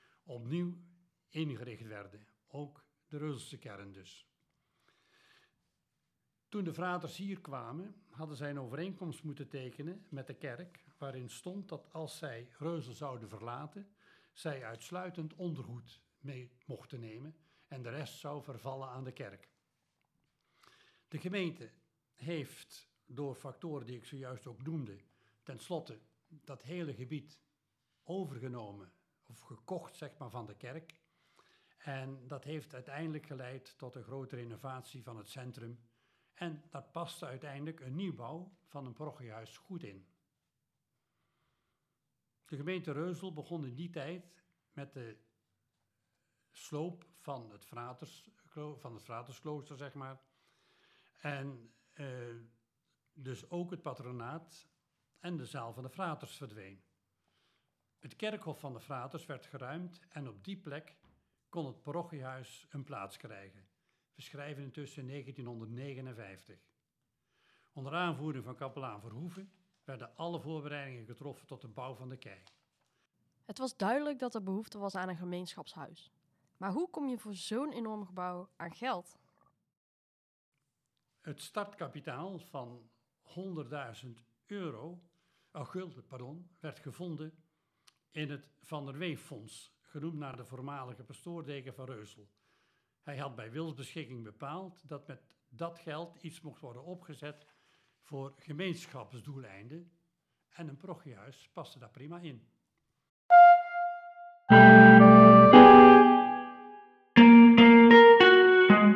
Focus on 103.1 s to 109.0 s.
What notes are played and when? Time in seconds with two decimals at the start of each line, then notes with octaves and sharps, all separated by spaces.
103.31 F5
104.50 B1 G3 A3 G5 B5
105.00 D5
105.53 B3 G4 G#4 G#5
107.17 A#3
107.58 A#3
107.91 A#4
108.20 F#4
108.70 G#3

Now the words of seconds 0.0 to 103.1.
opnieuw ingericht werden, ook de Reulse kern dus. Toen de fraters hier kwamen, hadden zij een overeenkomst moeten tekenen met de kerk, waarin stond dat als zij Reuzel zouden verlaten, zij uitsluitend ondergoed mee mochten nemen en de rest zou vervallen aan de kerk. De gemeente heeft door factoren die ik zojuist ook noemde, tenslotte dat hele gebied overgenomen of gekocht zeg maar, van de kerk. En dat heeft uiteindelijk geleid tot een grotere innovatie van het centrum en dat paste uiteindelijk een nieuwbouw van een parochiehuis goed in. De gemeente Reuzel begon in die tijd met de sloop van het Fratersklooster van zeg maar. En eh, dus ook het patronaat en de zaal van de fraters verdween. Het kerkhof van de fraters werd geruimd en op die plek kon het parochiehuis een plaats krijgen. We schrijven intussen 1959. Onder aanvoering van kapelaan Verhoeven werden alle voorbereidingen getroffen tot de bouw van de kei. Het was duidelijk dat er behoefte was aan een gemeenschapshuis. Maar hoe kom je voor zo'n enorm gebouw aan geld? Het startkapitaal van 100.000 euro, oh, gulden, pardon, werd gevonden in het Van der Weeffonds, genoemd naar de voormalige pastoordeken van Reusel. Hij had bij wilsbeschikking bepaald dat met dat geld iets mocht worden opgezet voor gemeenschapsdoeleinden en een prochiehuis paste daar prima in.